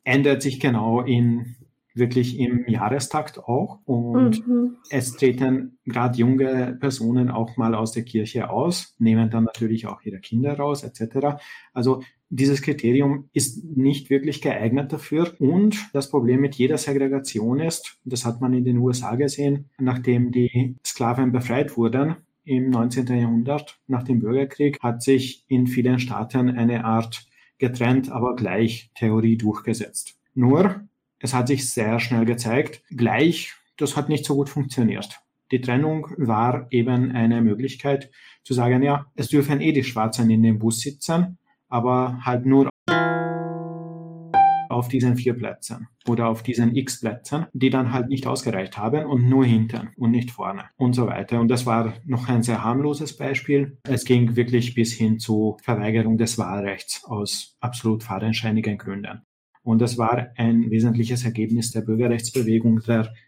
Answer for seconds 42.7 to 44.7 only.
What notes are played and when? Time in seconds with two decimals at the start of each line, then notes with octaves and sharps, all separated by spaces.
42.88 E3 F4
44.34 G5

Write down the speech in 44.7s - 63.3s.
auf diesen vier Plätzen oder auf diesen X Plätzen, die dann halt nicht ausgereicht haben und nur hinten und nicht vorne und so weiter. Und das war noch ein sehr harmloses Beispiel. Es ging wirklich bis hin zu Verweigerung des Wahlrechts aus absolut fadenscheinigen Gründen. Und das war ein wesentliches Ergebnis der Bürgerrechtsbewegung der